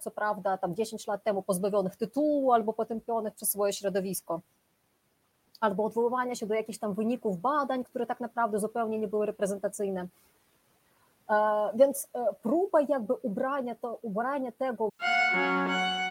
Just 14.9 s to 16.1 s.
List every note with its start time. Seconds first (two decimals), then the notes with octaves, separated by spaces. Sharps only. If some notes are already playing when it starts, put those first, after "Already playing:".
15.01 F5 F#5
15.31 F#3 C#4
15.68 F#5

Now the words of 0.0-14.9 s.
co prawda tam 10 lat temu pozbawionych tytułu albo potępionych przez swoje środowisko, albo odwoływania się do jakichś tam wyników badań, które tak naprawdę zupełnie nie były reprezentacyjne. E, więc e, próba jakby ubrania, to, ubrania tego